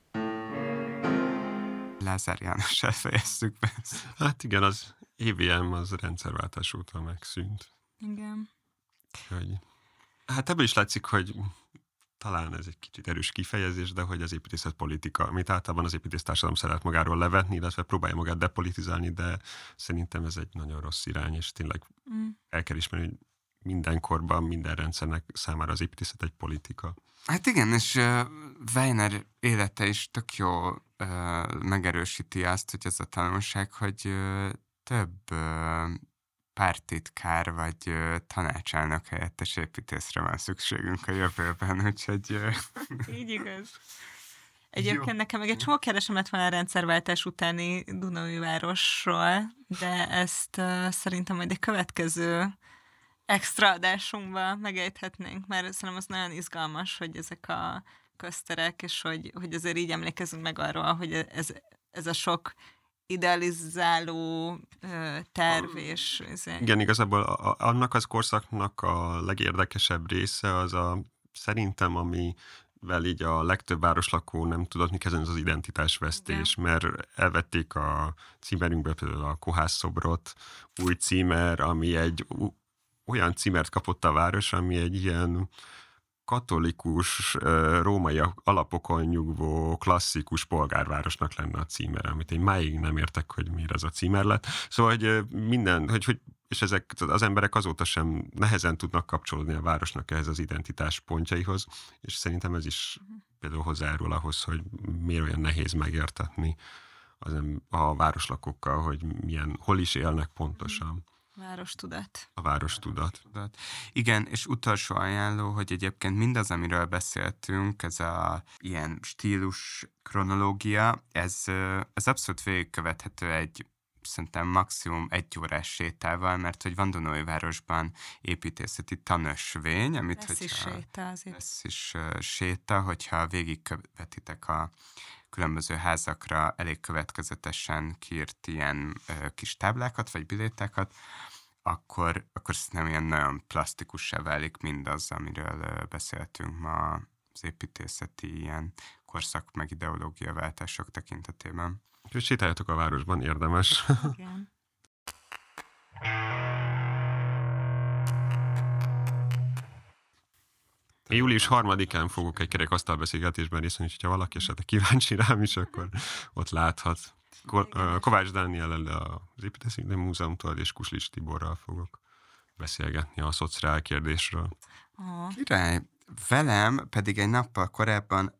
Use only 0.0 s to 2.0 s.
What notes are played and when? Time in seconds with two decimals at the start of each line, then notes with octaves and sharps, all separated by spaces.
0.14 A2
0.48 C#3 A#3
1.03 C3 D#3 F3 G#3 C4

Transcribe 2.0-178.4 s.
Lázár János elfejeztük be. Hát igen, az EVM az rendszerváltás óta megszűnt. Igen. Hogy... Hát ebből is látszik, hogy talán ez egy kicsit erős kifejezés, de hogy az építészet politika, amit általában az építész társadalom szeret magáról levetni, illetve próbálja magát depolitizálni, de szerintem ez egy nagyon rossz irány, és tényleg Mm. el kell ismerni, hogy mindenkorban, minden rendszernek számára az építészet egy politika. Hát igen, és uh, Weiner élete is tök jó megerősíti azt, hogy ez a tanulság, hogy több pártitkár vagy tanácselnök helyettes építészre van szükségünk a jövőben, úgyhogy Így igaz. Egyébként nekem meg egy csomó keresem lett volna a rendszerváltás utáni Dunai városról, de ezt uh, szerintem majd egy következő extra adásunkba megejthetnénk, mert szerintem az nagyon izgalmas, hogy ezek a közterek, és hogy, hogy azért így emlékezünk meg arról, hogy ez, ez a sok idealizáló terv, és ezek. Igen, igazából a, annak az korszaknak a legérdekesebb része az a szerintem, ami vel így a legtöbb városlakó nem tudott mi kezdeni, az az identitásvesztés, mert elvették a címerünkből például a Kohász szobrot, új címer, ami egy olyan címert kapott a város, ami egy ilyen katolikus, római alapokon nyugvó, klasszikus polgárvárosnak lenne a címer, amit én máig nem értek, hogy miért ez a címer lett. Szóval, hogy minden, hogy, hogy és ezek az emberek azóta sem nehezen tudnak kapcsolódni a városnak ehhez az identitás pontjaihoz, és szerintem ez is például hozzájárul ahhoz, hogy miért olyan nehéz megértetni az, a városlakókkal, hogy milyen, hol is élnek pontosan Várostudat. a város tudat. tudat. Igen, és utolsó ajánló, hogy egyébként mindaz, amiről beszéltünk, ez a ilyen stílus kronológia, ez, ez abszolút végigkövethető egy szerintem maximum egy órás sétával, mert hogy van Dunói-városban építészeti tanösvény, amit Lesz is hogyha- séta azért. lesz is séta, hogyha végigkövetitek a különböző házakra elég következetesen kiírt ilyen kis táblákat, vagy bilétákat, akkor, akkor szerintem ilyen nagyon plastikussá válik mindaz, amiről beszéltünk ma az építészeti ilyen korszak meg ideológia váltások tekintetében. Úgyhogy sétáljatok a városban, érdemes. Igen. Én július harmadikán fogok egy kerekasztal beszélgetésben részt venni, hogyha valaki esetleg kíváncsi rám is, akkor ott láthat. Ko- Kovács Dániel az építészeti múzeumtól és Kuslis Tiborral fogok beszélgetni a szociál kérdésről. Oh. Király, velem pedig egy nappal korábban